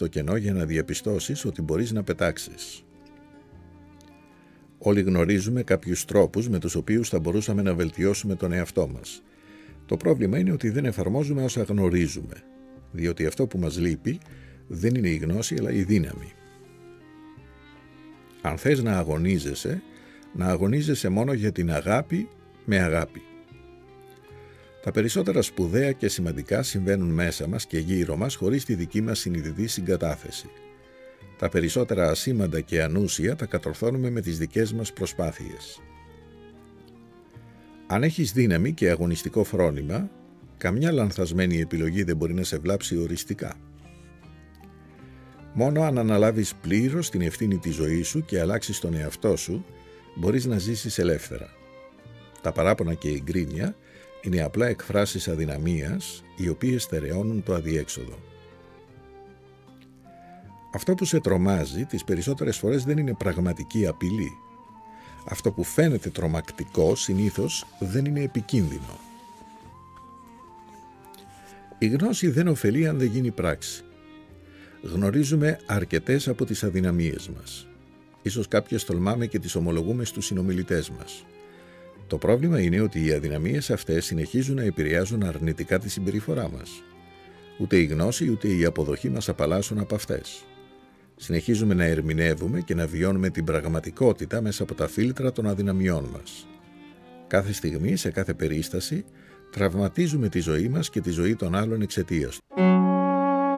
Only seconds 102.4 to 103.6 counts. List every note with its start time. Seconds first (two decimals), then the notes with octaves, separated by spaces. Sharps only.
102.57 F#3 C#4